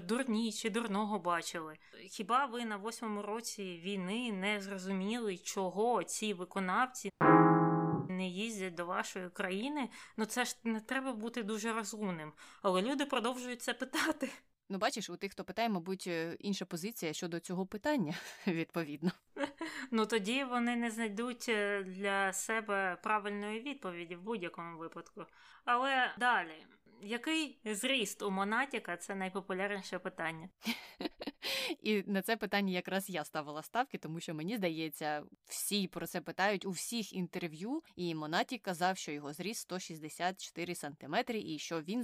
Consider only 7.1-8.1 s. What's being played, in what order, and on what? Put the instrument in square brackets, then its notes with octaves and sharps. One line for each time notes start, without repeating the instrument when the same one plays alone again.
[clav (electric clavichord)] D#3 E3 G#3 C4